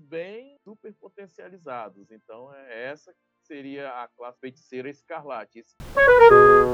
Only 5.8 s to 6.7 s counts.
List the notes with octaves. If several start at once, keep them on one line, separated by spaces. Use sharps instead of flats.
C#5
B4
A#4
B2 G#4
B2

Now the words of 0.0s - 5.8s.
bem super potencializados. Então é essa seria a classe feiticeira escarlate, esse